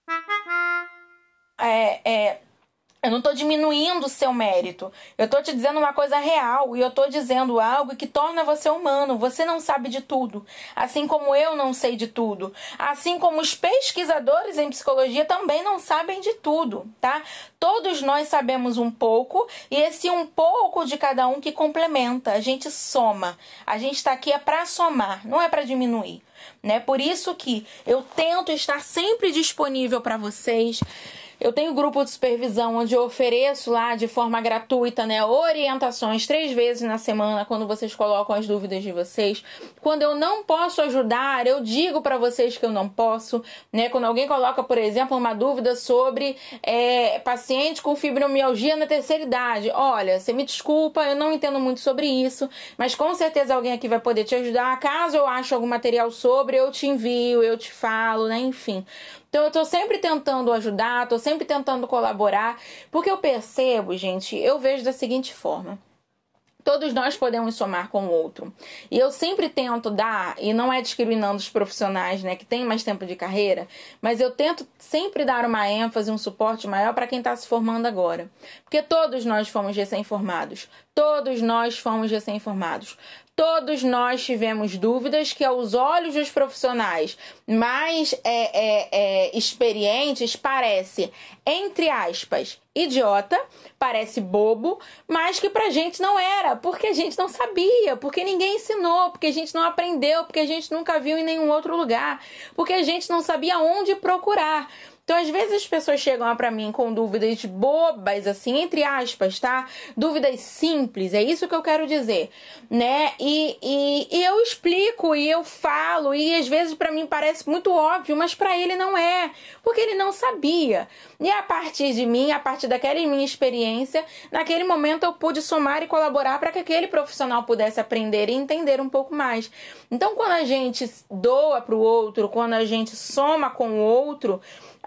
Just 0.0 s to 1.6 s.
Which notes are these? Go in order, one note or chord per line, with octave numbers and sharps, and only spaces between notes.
E4
G#4
F4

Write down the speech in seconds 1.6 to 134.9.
É, é, eu não estou diminuindo o seu mérito. Eu estou te dizendo uma coisa real e eu estou dizendo algo que torna você humano. Você não sabe de tudo, assim como eu não sei de tudo, assim como os pesquisadores em psicologia também não sabem de tudo, tá? Todos nós sabemos um pouco e esse um pouco de cada um que complementa. A gente soma. A gente está aqui é para somar, não é para diminuir, né? Por isso que eu tento estar sempre disponível para vocês. Eu tenho grupo de supervisão onde eu ofereço lá de forma gratuita, né, orientações três vezes na semana quando vocês colocam as dúvidas de vocês. Quando eu não posso ajudar, eu digo para vocês que eu não posso, né? Quando alguém coloca, por exemplo, uma dúvida sobre é, paciente com fibromialgia na terceira idade, olha, você me desculpa, eu não entendo muito sobre isso, mas com certeza alguém aqui vai poder te ajudar. Caso eu ache algum material sobre, eu te envio, eu te falo, né? Enfim. Então eu tô sempre tentando ajudar, tô sempre tentando colaborar, porque eu percebo, gente, eu vejo da seguinte forma. Todos nós podemos somar com o outro. E eu sempre tento dar, e não é discriminando os profissionais, né, que têm mais tempo de carreira, mas eu tento sempre dar uma ênfase, um suporte maior para quem está se formando agora. Porque todos nós fomos recém-formados. Todos nós fomos recém-formados. Todos nós tivemos dúvidas que, aos olhos dos profissionais mais é, é, é, experientes, parece, entre aspas, idiota, parece bobo, mas que pra gente não era, porque a gente não sabia, porque ninguém ensinou, porque a gente não aprendeu, porque a gente nunca viu em nenhum outro lugar, porque a gente não sabia onde procurar. Então, às vezes as pessoas chegam para mim com dúvidas bobas, assim, entre aspas, tá? Dúvidas simples, é isso que eu quero dizer, né? E, e, e eu explico e eu falo, e às vezes para mim parece muito óbvio, mas para ele não é, porque ele não sabia. E a partir de mim, a partir daquela minha experiência, naquele momento eu pude somar e colaborar para que aquele profissional pudesse aprender e entender um pouco mais. Então, quando a gente doa para o outro, quando a gente soma com o outro,